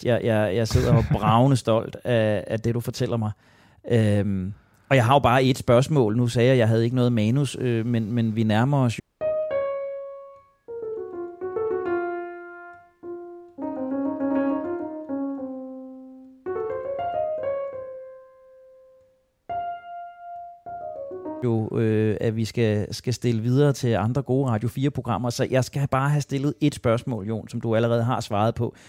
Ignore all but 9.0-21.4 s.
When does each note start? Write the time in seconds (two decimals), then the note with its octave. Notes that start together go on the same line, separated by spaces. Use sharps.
9.21 D#5
9.51 C#5
10.68 A#4
10.82 A4
10.97 F#4
11.13 F4
11.41 F#4
11.56 A4
11.71 F#4
11.86 F4
13.03 F4
13.58 C#4
13.62 D#4
13.76 C4
13.91 C#4
14.05 D#4
14.20 C#4
14.30 D#4
14.35 C#4
14.50 D#4
14.64 F4
14.79 D#4
15.09 C#4
15.38 C4
16.46 F#4
16.55 A4
16.70 C5
16.85 C#5
16.99 F5
17.14 D#5
17.38 C5
17.43 C#5
17.73 C5
19.49 F5
20.66 F5
20.81 D#5
20.96 C#5
21.11 F#4
21.25 D#4